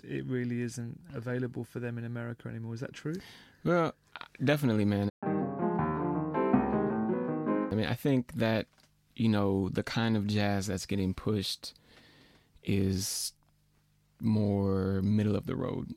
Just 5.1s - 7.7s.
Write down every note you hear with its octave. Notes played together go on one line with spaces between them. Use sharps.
G2 D#3
C#3
F3 G#3
D#2
D3 F3
D#3
G3 C4 E4 A4
C#2
C3 D#3 G#3
A2
F#3 B3
D#3
G#3 C4 D#4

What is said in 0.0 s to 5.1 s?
it really isn't available for them in America anymore? Is that true? Well, definitely, man.